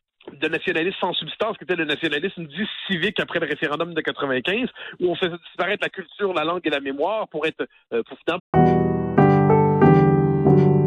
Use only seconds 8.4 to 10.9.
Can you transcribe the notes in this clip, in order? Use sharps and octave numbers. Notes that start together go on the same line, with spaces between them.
E2 B2 G3 F#4
G2 D3 G3 G4
A4
E2 D3 G3 G4
G2 D3 F#3